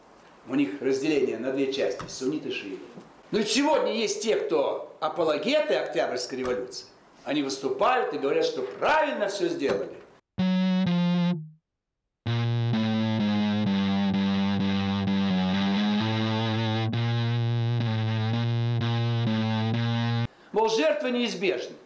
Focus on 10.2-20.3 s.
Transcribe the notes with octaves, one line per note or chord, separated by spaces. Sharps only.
F#3
F3
A#2
A2
G#2
G2
G2
G2
G2
F#2
G2
G#2
A2
A#2
A#2
A2
A#2
A#2
A2
A#2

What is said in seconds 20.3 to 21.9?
Мол, жертвы неизбежны.